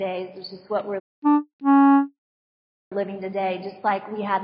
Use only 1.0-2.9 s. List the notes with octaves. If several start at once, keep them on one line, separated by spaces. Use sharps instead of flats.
D4
C#4